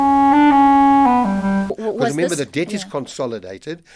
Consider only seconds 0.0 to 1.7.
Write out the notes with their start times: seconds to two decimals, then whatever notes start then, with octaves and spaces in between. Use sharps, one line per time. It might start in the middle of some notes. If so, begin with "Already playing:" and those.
Already playing: C#4
0.32 D4
0.51 C#4
1.06 B3
1.24 G3
1.42 G3